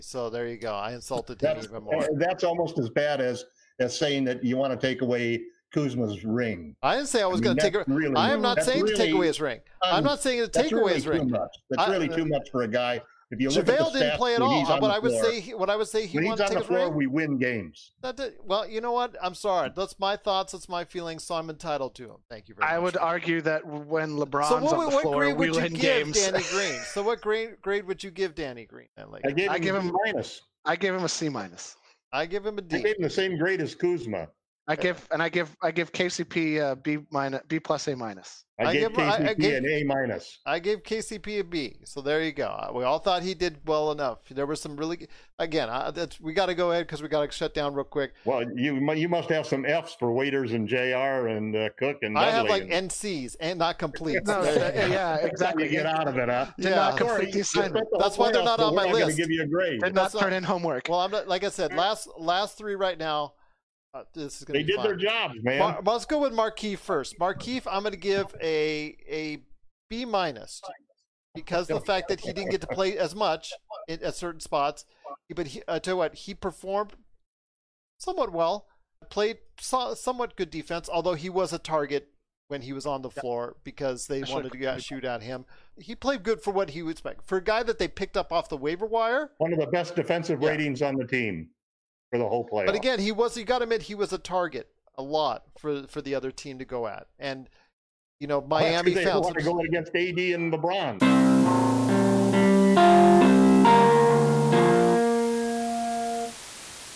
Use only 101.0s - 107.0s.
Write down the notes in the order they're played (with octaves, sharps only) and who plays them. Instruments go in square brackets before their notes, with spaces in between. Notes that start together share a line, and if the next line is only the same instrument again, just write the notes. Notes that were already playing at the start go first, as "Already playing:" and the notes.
[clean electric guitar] C2 C4 C5
A#2
G3
G3
G3 F4 F5
G3 C4 C5
D2 A#3 A#4
D2
F3 A#3